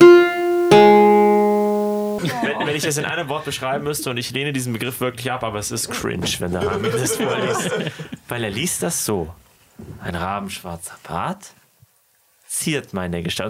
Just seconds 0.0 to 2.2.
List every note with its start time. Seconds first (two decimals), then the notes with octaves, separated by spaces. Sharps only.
0.01 F4
0.71 G#3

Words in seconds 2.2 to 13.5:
Wenn, wenn ich das in einem Wort beschreiben müsste und ich lehne diesen Begriff wirklich ab, aber es ist cringe, wenn der Armin das vorliest. Weil er liest das so. Ein rabenschwarzer Bart ziert meine Gestalt.